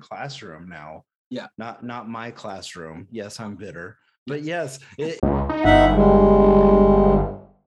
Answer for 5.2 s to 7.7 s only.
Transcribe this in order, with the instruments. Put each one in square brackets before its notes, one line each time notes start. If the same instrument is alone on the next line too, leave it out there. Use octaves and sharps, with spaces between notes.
[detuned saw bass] C#2
D#4
[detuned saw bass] G1 [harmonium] D#4 E5 F#5
[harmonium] G3 G#3